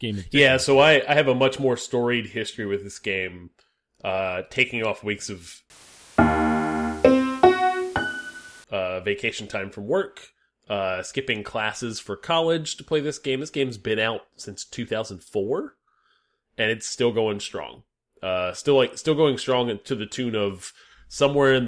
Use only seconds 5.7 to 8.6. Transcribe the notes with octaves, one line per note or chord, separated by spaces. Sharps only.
D#2
C4
F#4
F#6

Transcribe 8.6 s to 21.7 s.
uh, vacation time from work, uh, skipping classes for college to play this game. This game's been out since 2004, and it's still going strong. Uh, still like still going strong to the tune of somewhere in